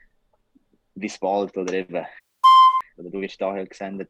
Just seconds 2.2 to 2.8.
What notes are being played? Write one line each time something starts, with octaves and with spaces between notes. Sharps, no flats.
C6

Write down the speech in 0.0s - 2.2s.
bis bald oder eben,